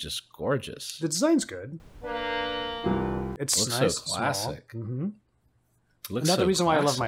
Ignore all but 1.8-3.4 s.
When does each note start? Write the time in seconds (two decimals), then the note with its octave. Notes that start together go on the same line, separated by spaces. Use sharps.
2.04 A#3 D4 B4
2.84 C2 D3 E3 F4